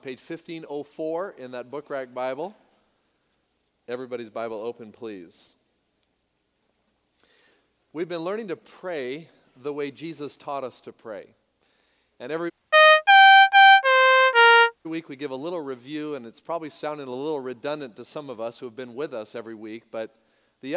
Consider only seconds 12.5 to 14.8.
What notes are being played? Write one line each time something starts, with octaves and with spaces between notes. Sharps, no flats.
D#5
G5
G5
C5
A#4